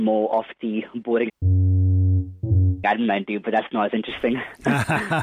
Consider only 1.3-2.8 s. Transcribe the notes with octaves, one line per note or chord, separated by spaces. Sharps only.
F#2
A2
F#2